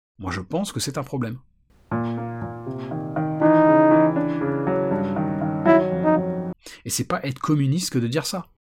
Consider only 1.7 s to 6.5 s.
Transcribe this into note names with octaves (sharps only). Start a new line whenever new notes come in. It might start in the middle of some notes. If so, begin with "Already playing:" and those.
A#2
A#3
A#2
C3
D#3
D#3
E3 D#4
C#3
E3
D4
C#3
F#3
G2
D#3
D#3
F#3 E4
F2
D#4
F#3